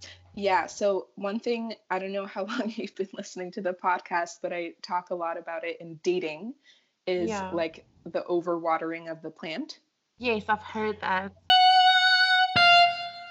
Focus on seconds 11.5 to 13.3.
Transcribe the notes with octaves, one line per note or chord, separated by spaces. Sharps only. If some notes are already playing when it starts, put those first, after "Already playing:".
Already playing: F#5
F5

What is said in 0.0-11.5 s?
Yeah, so one thing, I don't know how long you've been listening to the podcast, but I talk a lot about it in dating is Yeah. like the overwatering of the plant, yes, I've heard that.